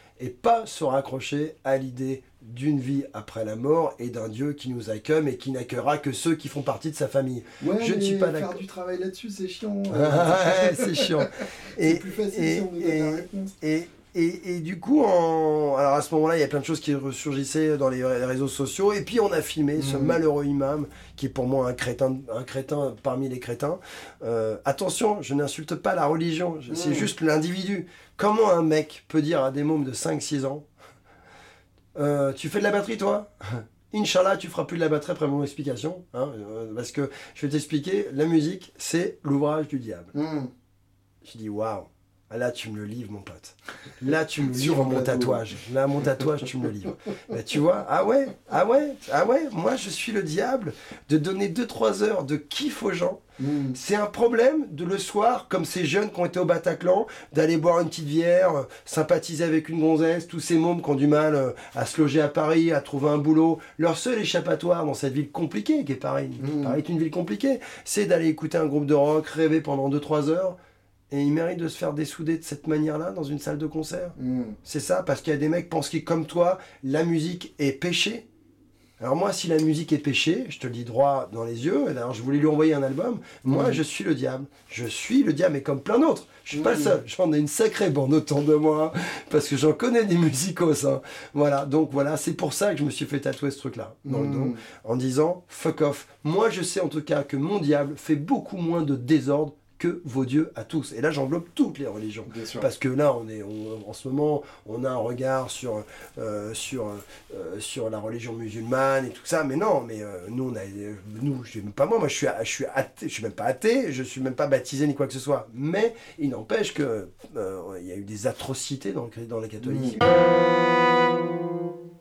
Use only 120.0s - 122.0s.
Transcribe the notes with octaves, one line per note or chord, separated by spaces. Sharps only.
E3 F3 B3